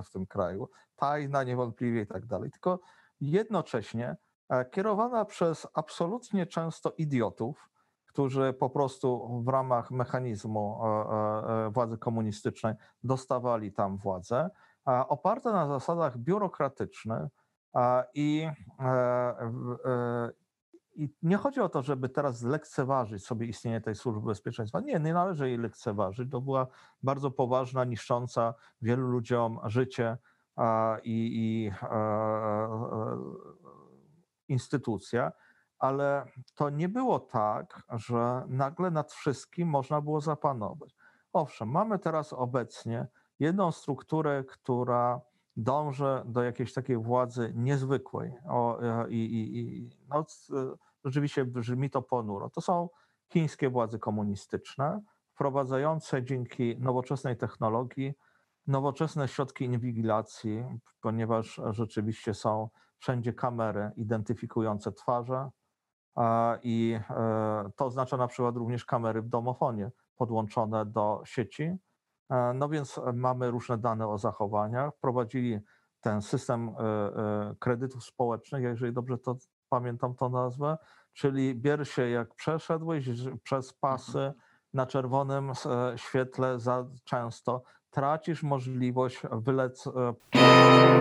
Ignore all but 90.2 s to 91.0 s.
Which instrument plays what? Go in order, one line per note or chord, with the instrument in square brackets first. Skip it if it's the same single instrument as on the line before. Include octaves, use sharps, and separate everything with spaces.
[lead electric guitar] C3 [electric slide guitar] B3 F4 A4 [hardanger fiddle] D#5